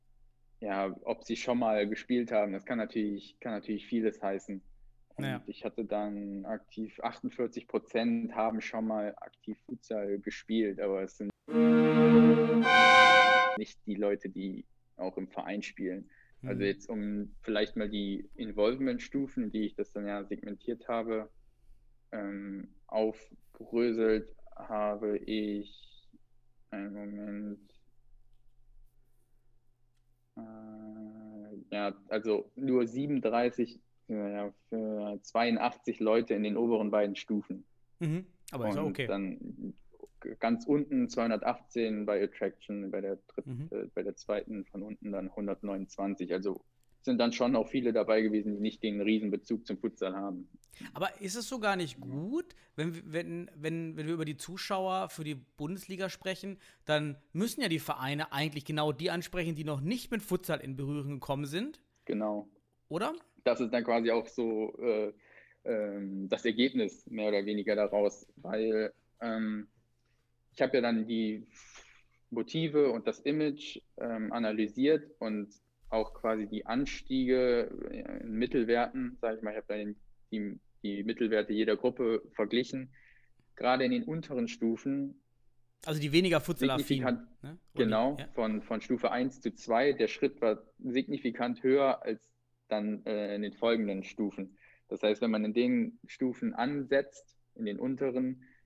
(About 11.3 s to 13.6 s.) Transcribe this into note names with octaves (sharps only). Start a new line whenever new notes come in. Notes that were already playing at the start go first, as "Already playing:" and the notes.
D#3 A#3
C5 F#5 G5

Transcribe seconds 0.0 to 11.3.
ja, ob sie schon mal gespielt haben. Das kann natürlich, kann natürlich vieles heißen. Und ja. ich hatte dann aktiv 48 Prozent haben schon mal aktiv Futsal gespielt, aber es sind